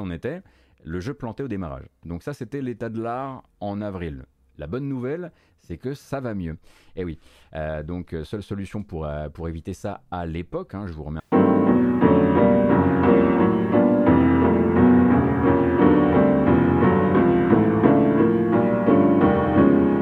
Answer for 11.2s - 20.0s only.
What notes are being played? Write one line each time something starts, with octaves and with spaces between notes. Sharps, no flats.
G2 D#3 F#3 A3 C4
E2 B2 F#3
F2 D3 F#3 A3 C#4
C#2 B2 G3 A#3
F#1 F2 C#3 F#3
C2 C3 F3 A#3 C#4
A2 F#3 A#3
A#2 G3 B3 D4 F4
F1 F2 C3 E3
C2 A#2 F3 A3
F#1 E2 B2 F#3 B3
E1 D2 C#3
F2 C3 F3 A#3 C#4
D#2 D3 F#3 B3 D4
D2 D3 G3 C4
F1 E2 C#3 F3
G1 G2 D3 F#3
C#2 C3 F3
A1 G#2 E3 A3
C#2 C#3 E3 A3 D4
A2 F3 A#3
B1 A#2 G3
G2 D3 F3 A3 C#4
F1 D#2 D#3 G3
E2 C#3 F3 G#3 C#4